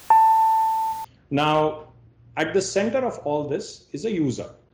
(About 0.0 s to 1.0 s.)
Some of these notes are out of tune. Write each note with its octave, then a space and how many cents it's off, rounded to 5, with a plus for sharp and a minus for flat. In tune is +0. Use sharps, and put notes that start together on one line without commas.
A5 +15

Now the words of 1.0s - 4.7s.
Now, at the center of all this is a user